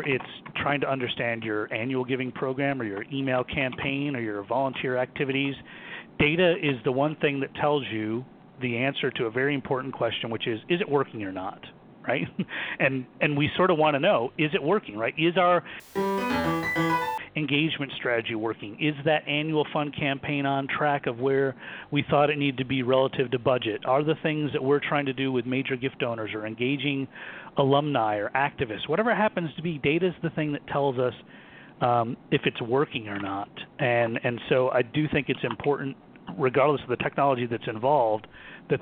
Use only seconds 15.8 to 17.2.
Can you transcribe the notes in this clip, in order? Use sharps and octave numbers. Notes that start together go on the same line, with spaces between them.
G3
B3
E2
E3
B6
E3
B4
A5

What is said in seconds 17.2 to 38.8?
engagement strategy working? Is that annual fund campaign on track of where we thought it needed to be relative to budget? Are the things that we're trying to do with major gift donors or engaging alumni or activists, whatever happens to be, data is the thing that tells us um, if it's working or not. And and so I do think it's important regardless of the technology that's involved, that